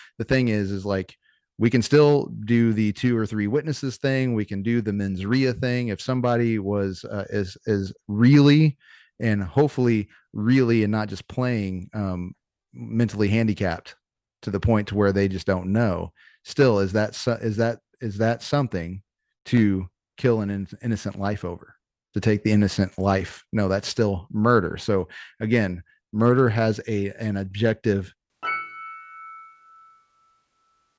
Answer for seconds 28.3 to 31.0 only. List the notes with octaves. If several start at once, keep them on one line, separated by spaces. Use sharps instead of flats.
E6 F#6 C#7